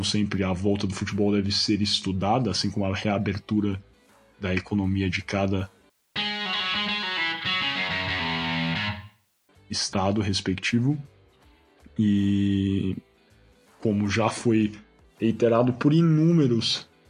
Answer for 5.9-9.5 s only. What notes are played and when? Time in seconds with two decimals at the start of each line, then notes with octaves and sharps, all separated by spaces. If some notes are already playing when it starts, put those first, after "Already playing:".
6.17 G#3
6.45 F#3
6.53 G#3
6.60 F#3
6.75 G#3
6.89 G#3
7.03 F#3
7.17 E3
7.46 F#3
7.61 C#3
7.75 F#2
7.90 F#2
8.08 F#2
8.19 E2
8.76 G#2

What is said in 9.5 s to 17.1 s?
estado respectivo. E como já foi reiterado por inúmeros